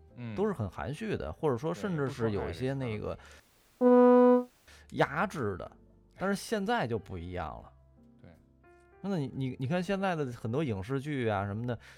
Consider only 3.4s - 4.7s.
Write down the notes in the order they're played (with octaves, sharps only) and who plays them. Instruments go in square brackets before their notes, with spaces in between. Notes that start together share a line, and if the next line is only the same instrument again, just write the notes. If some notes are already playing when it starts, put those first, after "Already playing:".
[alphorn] B3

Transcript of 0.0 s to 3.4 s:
嗯，都是很含蓄的，或者说甚至是有一些那个